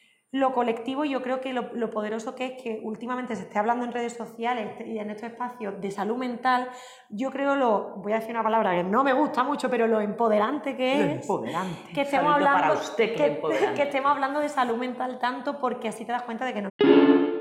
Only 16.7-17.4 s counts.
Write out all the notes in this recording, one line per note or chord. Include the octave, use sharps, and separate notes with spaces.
C#4 D4 F4 G#4 A4